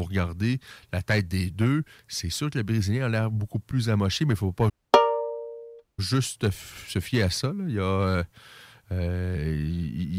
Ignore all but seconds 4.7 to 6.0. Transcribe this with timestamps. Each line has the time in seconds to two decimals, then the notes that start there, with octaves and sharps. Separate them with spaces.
4.94 A#4 D5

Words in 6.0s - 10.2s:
juste se fier à ça. Il a euh, il